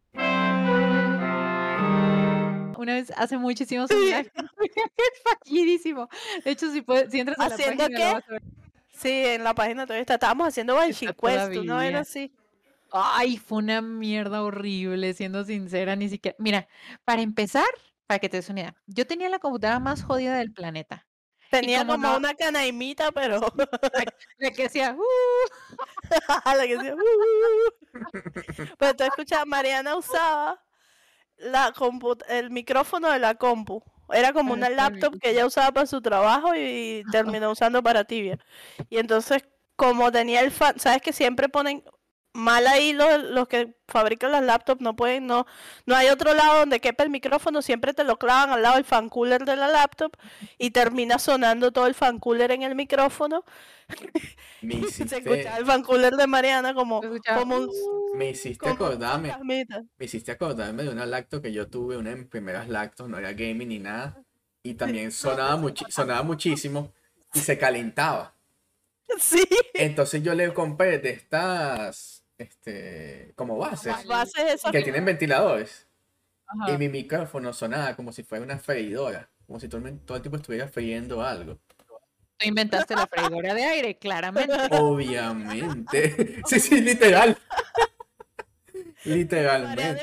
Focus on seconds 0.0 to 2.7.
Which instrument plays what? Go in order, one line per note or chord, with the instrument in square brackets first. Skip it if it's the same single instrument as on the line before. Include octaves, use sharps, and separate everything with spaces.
[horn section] D3 E4 C5 [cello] F#3 C4
[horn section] B4
C3 F3
[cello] D#3 G3 [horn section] D#4 G#4 A4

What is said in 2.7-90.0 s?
Una vez hace mucho hicimos un live. Fallidísimo. De hecho, si, puedes, si entras a la ¿Haciendo página, lo qué? vas a ver. Sí, en la página todavía está. Estábamos haciendo Banshee Quest, vez todavía. así. Ay, fue una mierda horrible, siendo sincera, ni siquiera. Mira, para empezar, para que te des una idea, yo tenía la computadora más jodida del planeta. Tenía como como no, una canaimita, pero la, que decía, "Uh", la que decía, "Uh, uh, uh". Pero tú escuchas, Mariana usaba la el micrófono de la compu. Era como una laptop que ella usaba para su trabajo y terminó usando para tibia. Y entonces, como tenía el fan, sabes que siempre ponen mal ahí los, los que fabrican las laptops, no pueden, no, no hay otro lado donde quepa el micrófono, siempre te lo clavan al lado del fan cooler de la laptop y termina sonando todo el fan cooler en el micrófono. Me Se escuchaba hiciste, el fan cooler de Mariana como, como un, me hiciste como acordarme, me hiciste acordarme de una lacto que yo tuve, una de mis primeras lactos, no era gaming ni nada, y también sonaba, muchi- sonaba muchísimo y se calentaba. Sí, Entonces yo le compré de estas, este, como bases, las bases esas que tienen ventiladores. Y mi micrófono sonaba como si fuera una freidora, como si todo el, todo el tiempo estuviera friendo algo. Tú inventaste la freidora de aire, claramente. Obviamente. Sí, sí, literal. Mariana Literalmente.